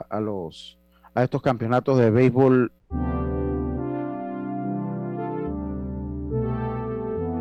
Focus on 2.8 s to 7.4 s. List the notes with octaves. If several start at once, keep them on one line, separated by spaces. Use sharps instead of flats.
D2 C3 F3 B3 D4 G4
C3 G3 D4 F4
F4
C3 E3 G3 D4
F4
A4
A4
D2 C3 G3 D4
C2 B2 A3 A4
G4
A4
F2 E3 B3